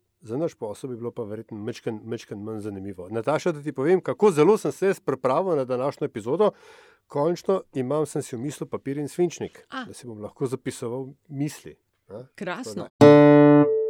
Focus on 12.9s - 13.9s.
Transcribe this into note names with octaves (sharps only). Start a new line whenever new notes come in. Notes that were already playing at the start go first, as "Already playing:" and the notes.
D3